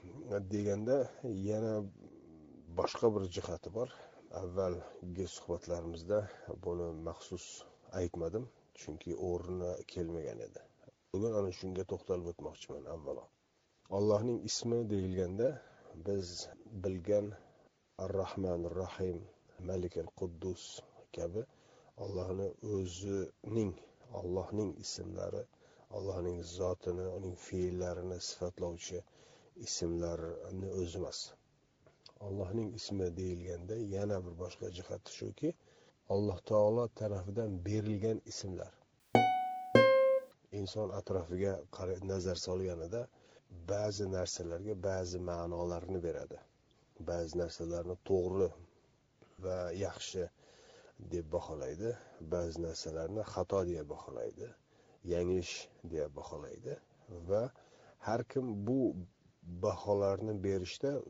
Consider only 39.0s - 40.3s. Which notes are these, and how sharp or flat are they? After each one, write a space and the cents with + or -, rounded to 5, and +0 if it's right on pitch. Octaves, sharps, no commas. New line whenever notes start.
F#5 +10
C5 +25